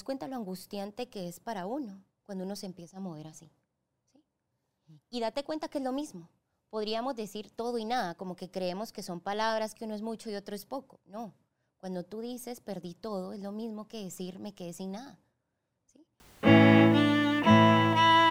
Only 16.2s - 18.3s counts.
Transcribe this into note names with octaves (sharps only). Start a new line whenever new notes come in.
A2 E3 C#4
D4
A2 E3 E4
E4